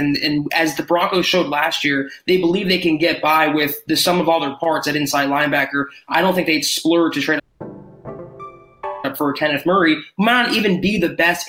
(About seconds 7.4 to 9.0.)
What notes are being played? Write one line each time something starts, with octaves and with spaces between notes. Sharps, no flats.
B2 D3 E3 F3 G3 A3
B2 D3 E3 A3 C#4 G4
F3
D6
G4 D5 G#5 A5 B5 C#6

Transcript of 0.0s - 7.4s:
and and as the Broncos showed last year, they believe they can get by with the sum of all their parts at inside linebacker. I don't think they'd splurge to trade